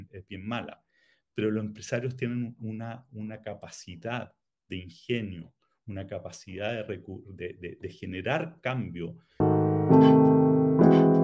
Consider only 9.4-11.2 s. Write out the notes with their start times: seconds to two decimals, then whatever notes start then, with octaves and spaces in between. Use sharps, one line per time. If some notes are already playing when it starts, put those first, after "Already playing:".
Already playing: G#2 D#3 A3 D#4 F#4
9.89 C3 D#3 A3 C4
10.79 E3 G#3 C4 F#4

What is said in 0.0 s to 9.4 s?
bien, mala, pero los empresarios tienen una, capacidad de ingenio, una capacidad de, generar cambio